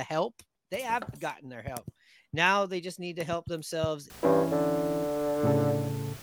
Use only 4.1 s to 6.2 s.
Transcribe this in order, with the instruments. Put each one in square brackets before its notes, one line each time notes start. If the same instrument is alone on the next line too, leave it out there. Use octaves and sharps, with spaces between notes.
[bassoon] G2 [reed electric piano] E3 C#4 E4
[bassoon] D3
[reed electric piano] A2 C#3 A4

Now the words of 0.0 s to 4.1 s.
help. They have gotten their help. Now they just need to help themselves